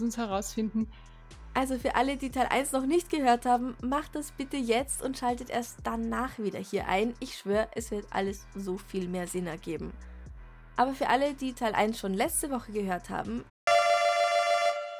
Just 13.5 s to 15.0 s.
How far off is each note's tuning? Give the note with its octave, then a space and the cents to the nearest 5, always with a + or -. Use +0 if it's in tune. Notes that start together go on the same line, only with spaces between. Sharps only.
D5 +0 F5 -30